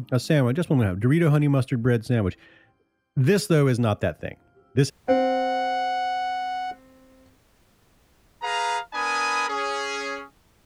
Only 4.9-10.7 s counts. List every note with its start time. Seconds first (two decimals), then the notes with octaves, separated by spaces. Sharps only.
5.08 C4 F#5
8.42 G#4 B4 F5 A#5
8.94 B3 D4 A#4 G#5 B5 D#6
9.49 C#4 G#4